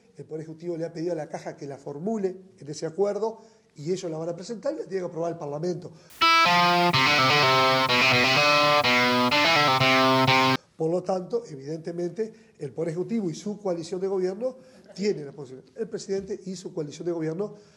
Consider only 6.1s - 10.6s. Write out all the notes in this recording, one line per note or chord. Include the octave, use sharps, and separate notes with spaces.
E4
F3
C3
D3
C3
D3
C3
B2
C3
B2
C3
D3
B2
D3
E3
D3
C3
C3
C3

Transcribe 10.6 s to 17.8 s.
Por lo tanto, evidentemente, el Poder Ejecutivo y su coalición de gobierno tienen la posición. El presidente y su coalición de gobierno